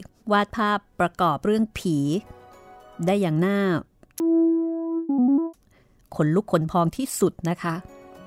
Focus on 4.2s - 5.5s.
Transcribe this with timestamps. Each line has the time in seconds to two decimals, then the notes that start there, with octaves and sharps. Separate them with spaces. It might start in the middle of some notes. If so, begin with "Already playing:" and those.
Already playing: E4
5.09 C#4
5.18 B3
5.28 C#4
5.38 E4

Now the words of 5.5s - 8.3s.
ขนลุกขนพองที่สุดนะคะ